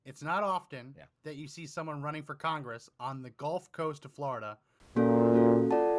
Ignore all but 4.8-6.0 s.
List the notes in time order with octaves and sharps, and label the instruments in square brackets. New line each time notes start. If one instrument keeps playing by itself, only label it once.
[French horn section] A#2 [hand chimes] A#3 C#4 F#4 A4
[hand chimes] A#3 C#4 F#4 A4
F4 A4 D5 F#5 A5